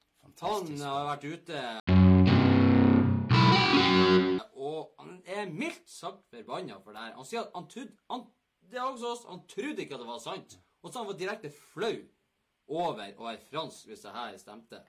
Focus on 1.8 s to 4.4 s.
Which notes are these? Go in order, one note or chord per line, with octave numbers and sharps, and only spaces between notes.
F#2
G2 C3
B1 E4
F#4 G5
C#4 F#4